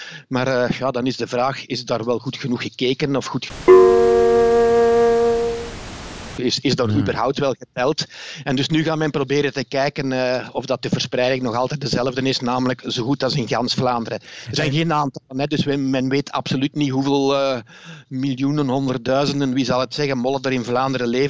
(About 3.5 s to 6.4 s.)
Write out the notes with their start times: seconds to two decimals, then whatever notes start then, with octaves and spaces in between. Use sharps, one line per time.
3.68 A#3 F#4